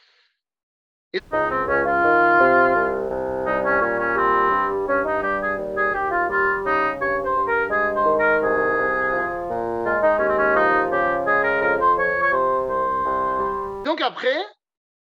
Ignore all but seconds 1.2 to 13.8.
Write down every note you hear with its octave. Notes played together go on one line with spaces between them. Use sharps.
C#2 D#4
C4
C#2 C#4
F4
D#3
C3
C2
C2
G3 D#4
C#4
A#2 C#4
C#4
G3 C4
G2
G2 C#4
D#4
G3 G4
G#4
D#2
G#4
D#2 G4
F4
G3 F4
C#3 D#4
G2 C#5
C5
G2
A#4
G#3 G#4
C5
D#3
A#4
C2 G#4
C2
F3
A#2
G#3 F4
D#4
D#2 C#4
C4
C#4
F3 D#4
C#3 G4
G#3 G#4
A#4
F2 A#4
C5
F3 C#5
C#5
C3 C5
C2 C5
C2
G3